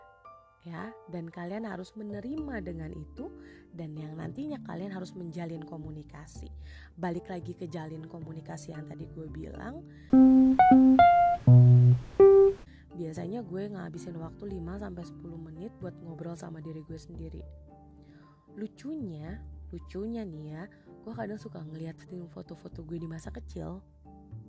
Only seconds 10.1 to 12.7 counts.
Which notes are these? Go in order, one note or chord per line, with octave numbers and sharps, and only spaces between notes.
C4
F#5
C4
F5
B2
G4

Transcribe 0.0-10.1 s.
Ya, dan kalian harus menerima dengan itu dan yang nantinya kalian harus menjalin komunikasi. Balik lagi ke jalin komunikasi yang tadi gue bilang,